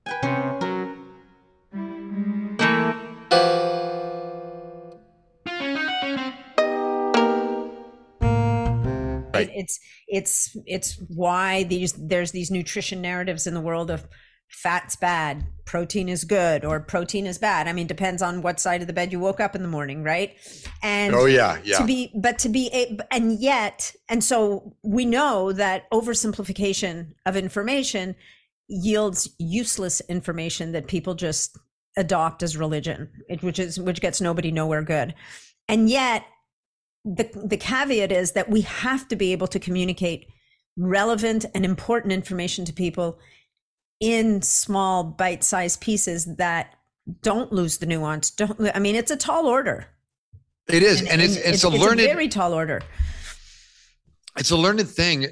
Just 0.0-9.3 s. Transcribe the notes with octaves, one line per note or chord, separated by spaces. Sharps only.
B4 G5 G#5
C3 C#4 C5
F#3 A#4
G3 E4
G3 G#3
E3 A3 A#3
E3 F3 F#4 G4
F4
C#4
D#4
F#5
C#4
C4
B3 D#4 G4 D#5
A#3 A#4
A2 C#3 A#3
A#2
C#2 C3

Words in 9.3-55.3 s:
Right. It's it's it's why these there's these nutrition narratives in the world of fat's bad, protein is good, or protein is bad. I mean, depends on what side of the bed you woke up in the morning, right? And oh yeah yeah to be but to be a, and yet and so we know that oversimplification of information yields useless information that people just adopt as religion which is which gets nobody nowhere good and yet the the caveat is that we have to be able to communicate relevant and important information to people in small bite-sized pieces that don't lose the nuance don't i mean it's a tall order it is and, it's it's, a learned very tall order. it's a learned thing.